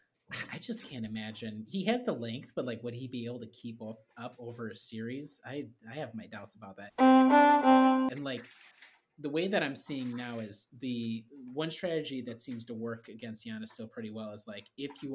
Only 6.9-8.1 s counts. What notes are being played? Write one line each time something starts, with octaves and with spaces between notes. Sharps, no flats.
C4
D4
C4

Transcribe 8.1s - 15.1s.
And like the way that I'm seeing now is the one strategy that seems to work against Giannis still pretty well is like if you